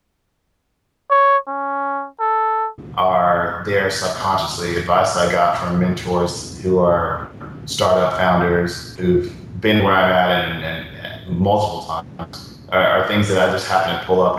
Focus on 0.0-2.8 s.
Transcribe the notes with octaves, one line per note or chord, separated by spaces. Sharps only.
C#5
C#4
A4